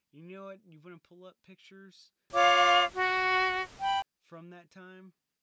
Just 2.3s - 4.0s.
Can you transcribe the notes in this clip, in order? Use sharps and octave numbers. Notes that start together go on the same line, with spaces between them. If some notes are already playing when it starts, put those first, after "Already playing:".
F4 C#5 F5 D6
F#4
G5 B5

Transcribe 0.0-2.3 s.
You know what? You want to pull up pictures